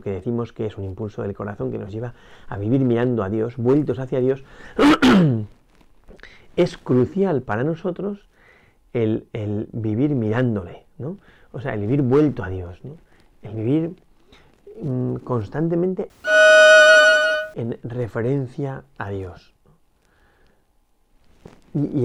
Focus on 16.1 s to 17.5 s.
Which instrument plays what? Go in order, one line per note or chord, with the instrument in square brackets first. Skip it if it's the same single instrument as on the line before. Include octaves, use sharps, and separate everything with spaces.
[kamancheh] D#5 F#6